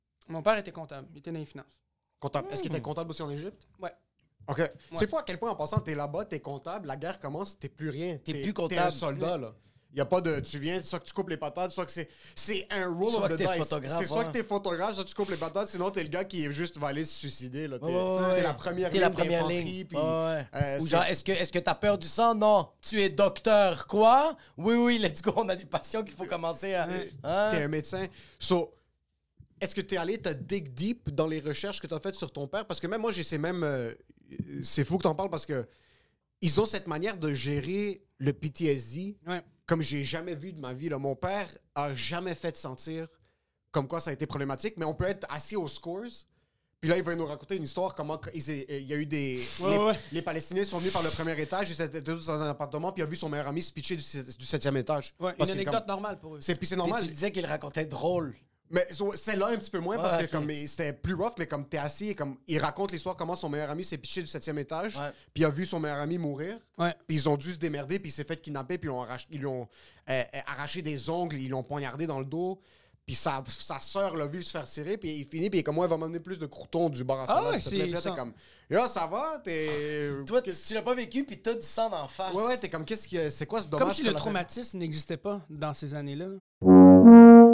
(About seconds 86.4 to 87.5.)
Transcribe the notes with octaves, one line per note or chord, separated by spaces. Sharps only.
F#2
A#3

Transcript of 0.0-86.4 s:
Mon père était comptable, il était dans les finances. Comptable. Est-ce qu'il était comptable aussi en Égypte? Ouais. OK. C'est fou à quel point, en passant, t'es là-bas, t'es comptable, la guerre commence, t'es plus rien. T'es plus T'es un comptable. soldat, là. Il y a pas de. Tu viens, soit que tu coupes les patates, soit que c'est. C'est un roll Soit of the t'es dice. C'est soit que t'es photographe, soit tu coupes les patates, sinon t'es le gars qui est juste va aller se suicider, là. T'es Ouais, ouais, la première T'es la ligne première ligne. puis, Ouais, ouais. euh, Ou genre, est-ce que est-ce que t'as peur du sang? Non. Tu es docteur. Quoi? Oui, oui, let's go. On a des patients qu'il faut commencer à. Hein? T'es un médecin. So, est-ce que t'es allé te dig deep dans les recherches que t'as faites sur ton père? Parce que même moi, j'ai ces mêmes. euh, c'est fou que t'en parles parce que ils ont cette manière de gérer le PTSD Ouais. Comme j'ai jamais vu de ma vie. Là. Mon père a jamais fait sentir comme quoi ça a été problématique, mais on peut être assis aux scores. Puis là, il va nous raconter une histoire comment il y a eu des. Ouais, les, ouais. les Palestiniens sont venus par le premier étage, ils étaient tous dans un appartement, puis il a vu son meilleur ami se pitcher du, du septième étage. Ouais, une anecdote comme- normale pour eux. C'est, puis c'est Puis normal. tu disais qu'il racontait drôle. Mais celle-là, un petit peu moins, parce Ouais, que comme c'était plus rough, mais comme t'es assis et comme il raconte l'histoire comment son meilleur ami s'est piché du septième étage, puis il a vu son meilleur ami mourir, puis ils ont dû se démerder, puis il s'est fait kidnapper, puis ils, ont arraché, ils lui ont euh, euh, arraché des ongles, ils l'ont poignardé dans le dos, puis sa, sa soeur l'a vu se faire tirer, puis il finit, puis il est comme moi, il va m'amener plus de croutons du bar à Ah salade, ouais, s'il te plaît. Puis là, c'est t'es ça. comme, yo, ça va, t'es... Toi, tu, tu l'as pas vécu, puis t'as du sang d'en face. Ouais, ouais, t'es comme, qu'est-ce qui... C'est quoi ce dommage Comme si le traumatisme n'existait pas dans ces années-là.